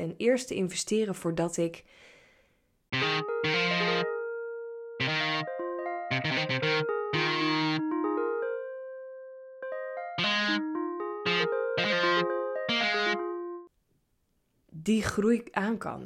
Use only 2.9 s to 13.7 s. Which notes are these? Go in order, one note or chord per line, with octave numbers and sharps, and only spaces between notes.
C3
D#3 G#4
A#4
D#3
F3
D#5
G#4
A#4
C3
D#3 D#5
F5
D#5
C5
F4
D#5
F5
C3 D#5
D#3
C3
D#3 C5
C3
D#3 A#4
G#4
D#3 F4
D#4
D#4
F4
G#4
A#4
C5
C5
D#5
F5
F3
G#3 D#5
D#4
F4
G#4
F3 G#4
A#4
C5
F3 D#5
G#3
F3 C5
F4
G#4
C5
D#5
A#3
G#3 F5
G#4
F4
F4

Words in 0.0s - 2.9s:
En eerst te investeren voordat ik